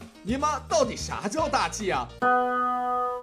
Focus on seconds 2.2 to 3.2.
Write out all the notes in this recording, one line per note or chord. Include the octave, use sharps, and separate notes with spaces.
B3